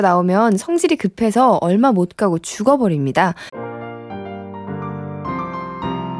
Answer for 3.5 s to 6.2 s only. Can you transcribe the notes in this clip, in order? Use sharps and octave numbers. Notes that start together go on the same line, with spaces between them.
A#2 A#3 D4 C5
A#4
D5
F5
G2 G3 A#3 G5
F5
A#5
G2 D3 A#3 D4 A#5
D6
C2 C3 F3 C4 C6
D6
C6
C2 C3 F3 A#5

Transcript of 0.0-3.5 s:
나오면 성질이 급해서 얼마 못 가고 죽어버립니다.